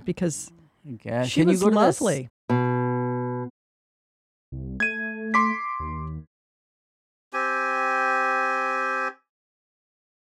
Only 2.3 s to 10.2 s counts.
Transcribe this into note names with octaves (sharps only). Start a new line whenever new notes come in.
B2
C2
A3 G#6 D#7
C6 D6 B6
D#2
C4 G4 G#5